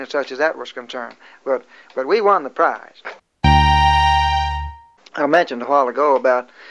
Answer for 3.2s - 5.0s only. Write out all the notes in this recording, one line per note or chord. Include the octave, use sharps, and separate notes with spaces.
D2 G5 A#5